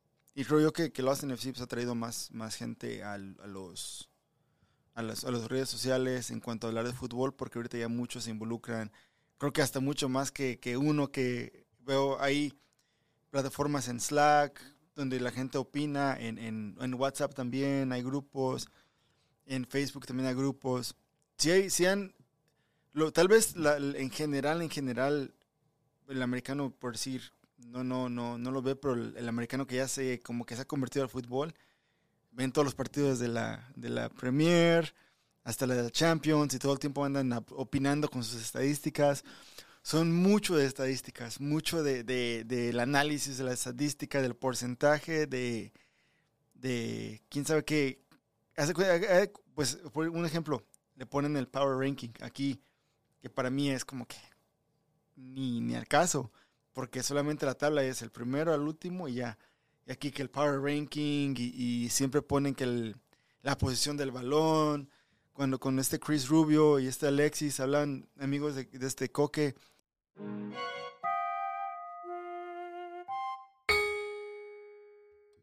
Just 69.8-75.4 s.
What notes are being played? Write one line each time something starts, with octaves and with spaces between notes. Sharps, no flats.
B2 D#3 G#3
B4 C#5 F5 F#5 C#6 F#6
F5 G5 D#6 B6
F4
G5 C6
G#4 D#6 C#7